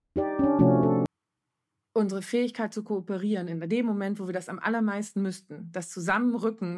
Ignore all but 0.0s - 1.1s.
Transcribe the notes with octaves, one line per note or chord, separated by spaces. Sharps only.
D#4 G4 D5
C#4 D4
C3 F3 A3 C#4 F#4
A4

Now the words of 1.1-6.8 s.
unsere Fähigkeit zu kooperieren in dem Moment, wo wir das am allermeisten müssten, das Zusammenrücken